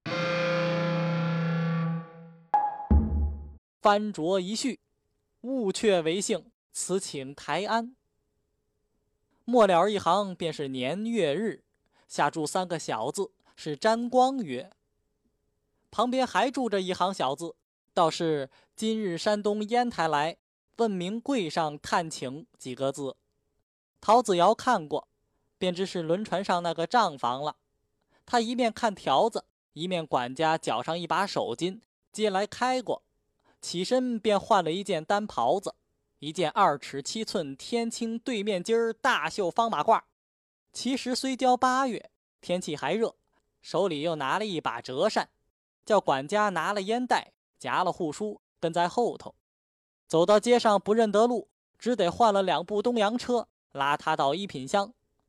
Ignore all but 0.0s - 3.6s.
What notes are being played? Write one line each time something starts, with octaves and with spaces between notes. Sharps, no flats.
E3 C5
G#5
D2